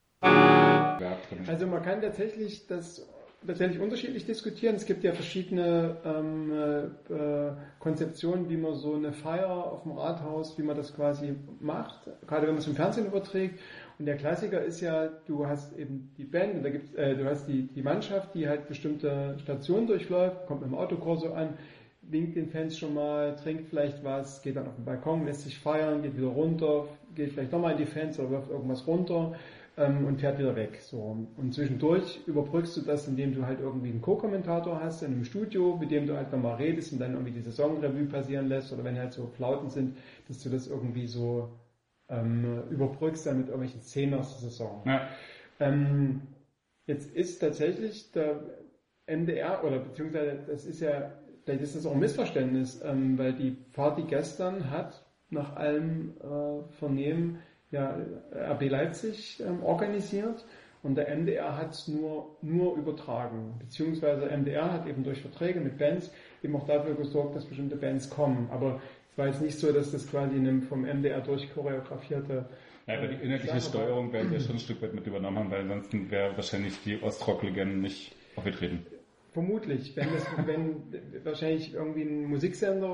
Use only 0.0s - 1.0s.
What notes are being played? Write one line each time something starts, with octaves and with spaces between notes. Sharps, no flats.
A#2 D#3 F#3 D4 G#4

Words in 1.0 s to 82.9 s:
Verb drin. Also man kann tatsächlich das tatsächlich unterschiedlich diskutieren. Es gibt ja verschiedene ähm, äh, Konzeptionen, wie man so eine Feier auf dem Rathaus, wie man das quasi macht, gerade wenn man es im Fernsehen überträgt. Und der Klassiker ist ja, du hast eben die Band, da gibt's, äh, du hast die, die Mannschaft, die halt bestimmte Stationen durchläuft, kommt mit dem Autokorso an, winkt den Fans schon mal, trinkt vielleicht was, geht dann auf den Balkon, lässt sich feiern, geht wieder runter, geht vielleicht nochmal in die Fans oder wirft irgendwas runter ähm, und fährt wieder weg. So. Und zwischendurch überbrückst du das, indem du halt irgendwie einen Co-Kommentator hast in einem Studio, mit dem du halt nochmal redest und dann irgendwie die Saisonrevue passieren lässt oder wenn halt so Flauten sind, dass du das irgendwie so ähm, überbrückst dann mit irgendwelchen Szenen aus der Saison. Ja. Ähm, jetzt ist tatsächlich der MDR oder beziehungsweise das ist ja, vielleicht ist das auch ein Missverständnis, ähm, weil die Party gestern hat nach allem äh, Vernehmen ja RB Leipzig ähm, organisiert und der MDR hat es nur, nur übertragen, beziehungsweise MDR hat eben durch Verträge mit Bands eben auch dafür gesorgt, dass bestimmte Bands kommen. Aber es war jetzt nicht so, dass das quasi in einem vom MDR durchchoreografierte Ja, aber die inhaltliche. Steuerung werden wir schon ein Stück weit mit übernommen haben, weil ansonsten wäre wahrscheinlich die Ostrock-Legenden nicht aufgetreten. Vermutlich, wenn es, wenn wahrscheinlich irgendwie ein Musiksender